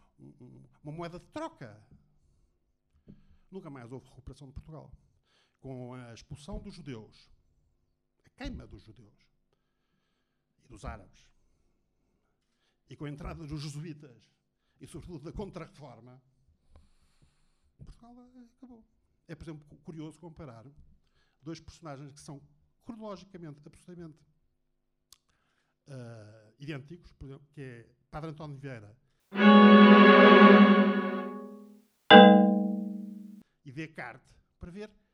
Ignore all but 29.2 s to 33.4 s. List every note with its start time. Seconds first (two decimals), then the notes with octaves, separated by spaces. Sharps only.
29.35 G3 G#3 B3 F#4 G#4 C#5
32.10 G3 A3 A#3 D#4 A4 B4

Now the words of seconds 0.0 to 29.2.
um- uma moeda de troca. nunca mais houve recuperação de Portugal. Com a expulsão dos judeus, a queima dos judeus e dos árabes, e com a entrada dos jesuítas e, sobretudo, da Contra-Reforma, Portugal acabou. É, por exemplo, curioso comparar dois personagens que são cronologicamente absolutamente uh, idênticos, por exemplo, que é Padre António Vieira